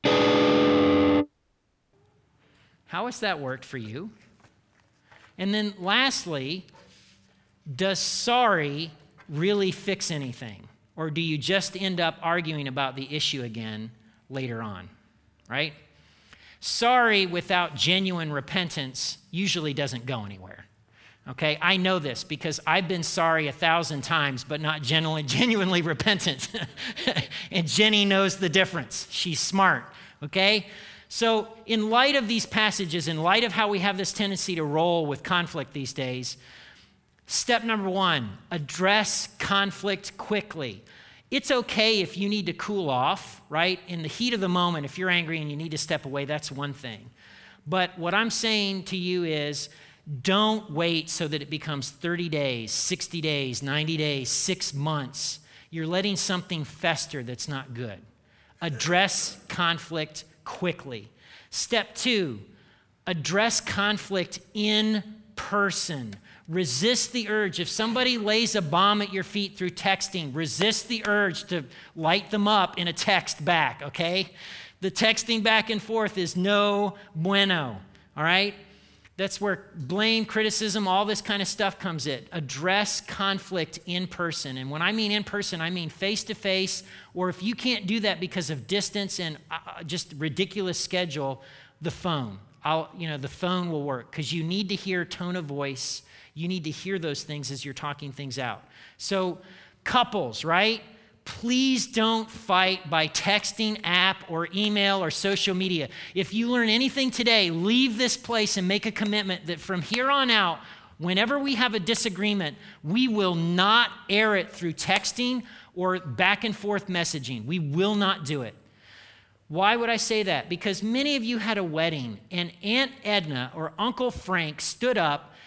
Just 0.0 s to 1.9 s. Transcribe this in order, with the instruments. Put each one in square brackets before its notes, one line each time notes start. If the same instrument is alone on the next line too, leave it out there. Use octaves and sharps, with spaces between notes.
[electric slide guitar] D4 G#4 B4